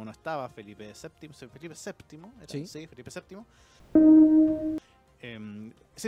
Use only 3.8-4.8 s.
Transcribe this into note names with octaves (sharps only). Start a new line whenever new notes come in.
D#4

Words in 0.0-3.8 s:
no estaba Felipe VII, Felipe VII, era, Sí. sí. Felipe VII,